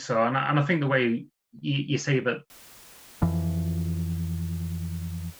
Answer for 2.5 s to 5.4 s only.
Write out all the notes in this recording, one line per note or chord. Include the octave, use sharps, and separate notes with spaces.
F2 E3 F3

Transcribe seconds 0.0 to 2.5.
So, and I, and I think the way you, you say that